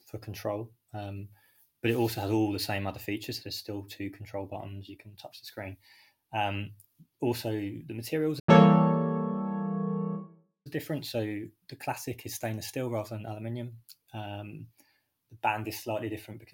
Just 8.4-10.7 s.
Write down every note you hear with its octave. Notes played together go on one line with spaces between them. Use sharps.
E3 G3 A#3 A4 C#5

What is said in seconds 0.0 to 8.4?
for control um, but it also has all the same other features. There's still two control buttons. You can touch the screen. Um, also, the materials